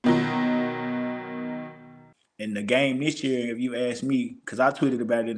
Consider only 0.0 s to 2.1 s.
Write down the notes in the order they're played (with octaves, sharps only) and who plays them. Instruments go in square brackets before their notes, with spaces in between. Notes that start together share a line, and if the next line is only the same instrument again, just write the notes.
[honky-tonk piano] B2 D#3 F#3